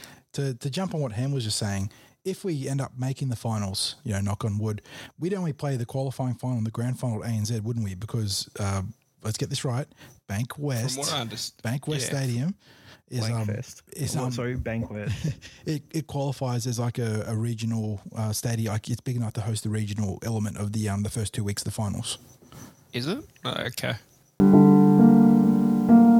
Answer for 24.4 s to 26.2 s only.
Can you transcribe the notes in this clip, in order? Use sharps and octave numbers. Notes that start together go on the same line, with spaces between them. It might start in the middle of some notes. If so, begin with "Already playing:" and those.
Already playing: D3 G3
D3
A#3
A#3
A#3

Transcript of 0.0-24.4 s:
to, to jump on what Ham was just saying, if we end up making the finals, you know, knock on wood, we'd only play the qualifying final and the grand final at ANZ, wouldn't we? Because uh, let's get this right, Bank West, From what I understand, Bank West yeah. Stadium is um, Blankfest. is Oh, um, sorry, Bankwest. it, it qualifies as like a, a regional uh, stadium. Like it's big enough to host the regional element of the um the first two weeks of the finals. Is it? Oh, okay.